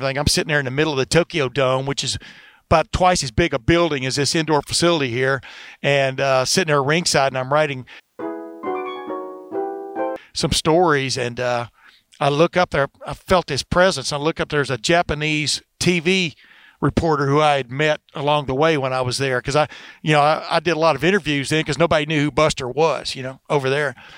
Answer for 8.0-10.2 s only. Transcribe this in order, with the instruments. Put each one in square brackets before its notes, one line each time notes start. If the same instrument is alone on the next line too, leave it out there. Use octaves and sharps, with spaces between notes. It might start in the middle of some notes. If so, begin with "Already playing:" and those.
[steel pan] E4 G#4 B4
D4 F#4 B4 C6
D6
C#6
G#5
D#4 F#4 A#4 C#5
E4 G4 B4
E4 A4 C5 G5